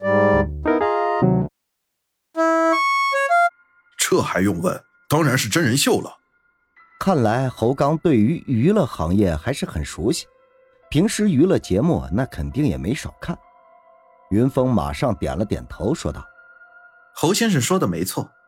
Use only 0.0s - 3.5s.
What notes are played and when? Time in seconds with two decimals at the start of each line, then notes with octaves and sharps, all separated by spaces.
0.03 G#2 G3 D5
0.34 D2
0.66 B3 D#4 E4 A#4
0.81 F4 G#4 D#5 F5 A#5
1.22 D2 C3 D#3 F#3
2.37 E4
2.72 C#6
3.13 C#5
3.30 F5